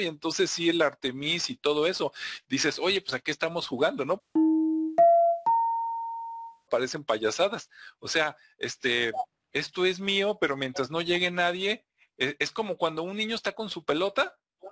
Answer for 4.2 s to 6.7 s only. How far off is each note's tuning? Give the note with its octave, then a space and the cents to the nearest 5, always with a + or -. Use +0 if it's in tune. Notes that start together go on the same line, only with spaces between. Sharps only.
D#4 +35
F5 -45
A#5 -25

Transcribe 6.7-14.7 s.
Parecen payasadas. O sea, este, esto es mío, pero mientras no llegue nadie, es, como cuando un niño está con su pelota